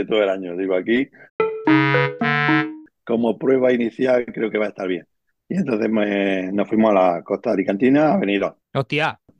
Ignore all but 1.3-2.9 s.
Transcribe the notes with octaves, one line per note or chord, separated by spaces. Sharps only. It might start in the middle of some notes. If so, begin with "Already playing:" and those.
A4
C#3 D#4
B4
D3 A#3
D#4